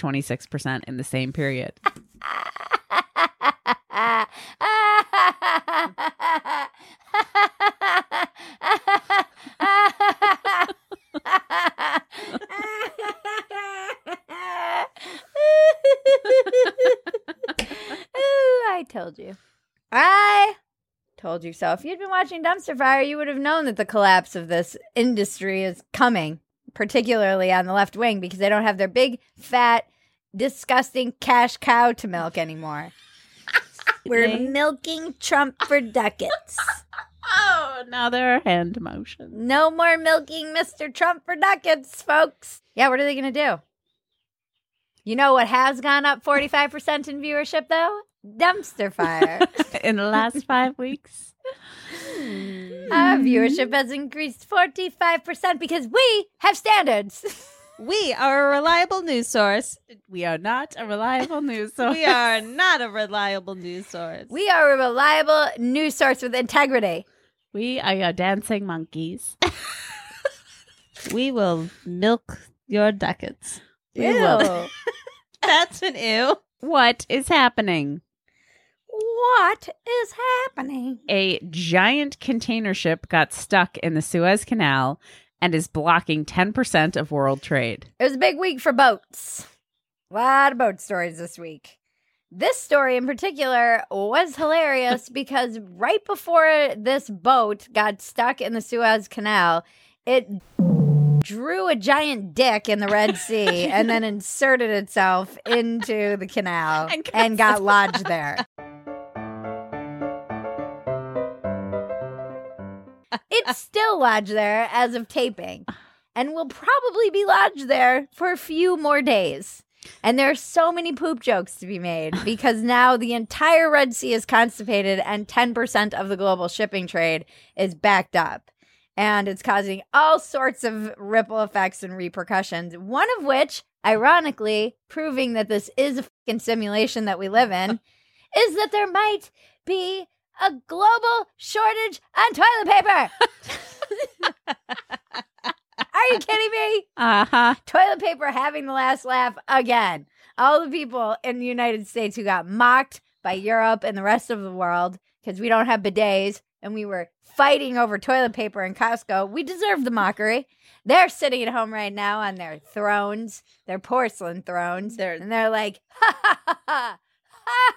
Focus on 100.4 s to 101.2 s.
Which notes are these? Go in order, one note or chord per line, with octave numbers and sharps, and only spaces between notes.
F3
D#3
D3